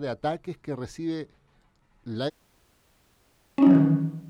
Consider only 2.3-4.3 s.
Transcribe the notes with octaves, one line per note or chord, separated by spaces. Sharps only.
D#3 E3 F#3 C#4 D#4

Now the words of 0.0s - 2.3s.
de ataques que recibe las